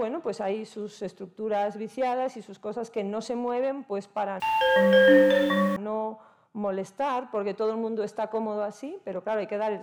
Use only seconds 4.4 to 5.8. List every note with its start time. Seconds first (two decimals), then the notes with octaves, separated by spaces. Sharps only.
4.42 A5
4.61 C5
4.76 G3
4.93 C5
5.08 D4
5.30 C#5
5.50 G3